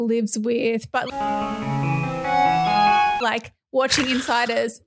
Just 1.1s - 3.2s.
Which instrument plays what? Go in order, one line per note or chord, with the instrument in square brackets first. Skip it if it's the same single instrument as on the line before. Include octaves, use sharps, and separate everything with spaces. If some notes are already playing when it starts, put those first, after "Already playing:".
Already playing: [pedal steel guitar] C#4
G#3
A3
C#3
E3
C4
[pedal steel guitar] C#4 [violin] F#5
[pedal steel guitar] E3
[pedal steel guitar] G#3 [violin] G#5
[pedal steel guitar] F#4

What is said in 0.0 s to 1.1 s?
lives with, but